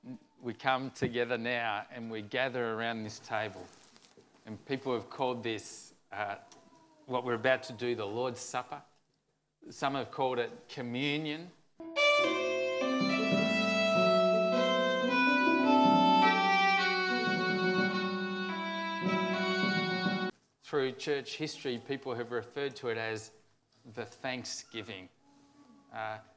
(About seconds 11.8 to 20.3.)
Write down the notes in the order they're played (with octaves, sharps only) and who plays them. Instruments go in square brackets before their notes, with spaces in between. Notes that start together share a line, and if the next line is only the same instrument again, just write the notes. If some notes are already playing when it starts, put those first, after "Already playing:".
Already playing: [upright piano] E4
[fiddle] D5
[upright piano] F#4
[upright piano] E4 [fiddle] C5
[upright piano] C4 [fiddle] D5
[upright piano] G3
[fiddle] E5
[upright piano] A3
G3
A3
F#3
A3
[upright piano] B3 [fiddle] C5
[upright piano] B3
[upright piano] C4 [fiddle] B4
[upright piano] D4
F#4
E4
C4
[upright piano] D4 [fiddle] A4
[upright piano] A3
G3
F#3
[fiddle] G4
F#4
[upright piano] B3
A3
G3
F#3
G3
F#3
G3
[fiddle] F#4
E4
[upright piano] F#3
[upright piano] G3 [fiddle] E4
[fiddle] F#4
[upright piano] G3
G3
F#3
G3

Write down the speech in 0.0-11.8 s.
we come together now and we gather around this table. And people have called this, uh, what we're about to do, the Lord's Supper. Some have called it communion.